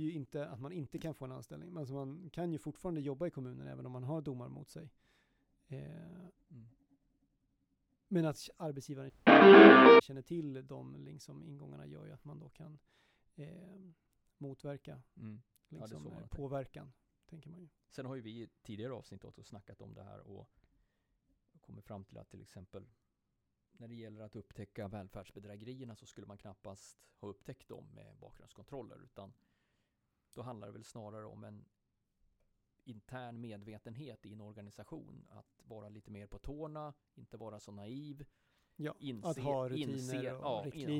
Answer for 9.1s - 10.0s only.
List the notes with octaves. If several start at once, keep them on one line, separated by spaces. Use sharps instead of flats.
C#3 D#4
G3
G#3 E4
C3
A#4